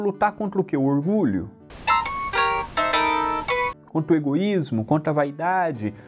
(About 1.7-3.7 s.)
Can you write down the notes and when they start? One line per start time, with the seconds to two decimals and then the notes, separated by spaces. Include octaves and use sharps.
1.87 A5 A#5 C6 E6
2.06 C#6
2.33 G4 A#4 C#5
2.77 D#4 C5 E5 A5
2.93 D#4 A4 A#4 B5
3.48 B4 C#6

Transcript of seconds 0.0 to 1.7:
lutar contra o que? O orgulho?